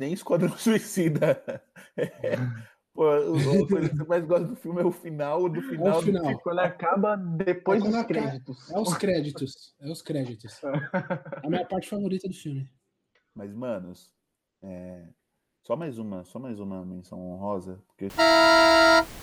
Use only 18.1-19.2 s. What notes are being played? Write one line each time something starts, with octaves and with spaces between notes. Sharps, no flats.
E4 F5 A#5 B5 F6